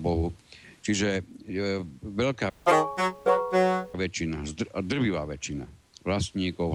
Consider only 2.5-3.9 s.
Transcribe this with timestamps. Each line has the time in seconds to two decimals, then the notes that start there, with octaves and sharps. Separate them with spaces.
2.67 F3
2.71 D#3 G#4 C#5 G#5 C#6
2.98 F#3
3.26 F#3 G#4 B4 F#5 A#5 C#6
3.53 F#3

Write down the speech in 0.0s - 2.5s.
Bohu. Čiže e, veľká